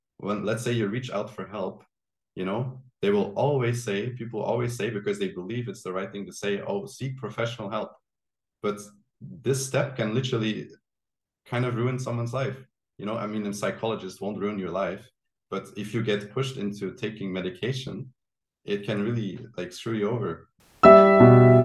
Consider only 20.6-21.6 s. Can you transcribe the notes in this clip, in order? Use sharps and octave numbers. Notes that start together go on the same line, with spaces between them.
G3 E5 E6
B2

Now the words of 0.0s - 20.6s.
when let's say you reach out for help you know they will always say people always say because they believe it's the right thing to say oh seek professional help but this step can literally kind of ruin someone's life. You know i mean a psychologist won't ruin your life but if you get pushed into taking medication it can really like screw you over.